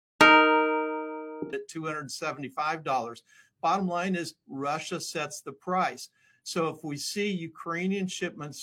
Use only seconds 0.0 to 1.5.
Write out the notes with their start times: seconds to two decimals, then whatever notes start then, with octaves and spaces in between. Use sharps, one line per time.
0.21 D#4 A#4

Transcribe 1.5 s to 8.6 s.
at $275. Bottom line is Russia sets the price. So if we see Ukrainian shipments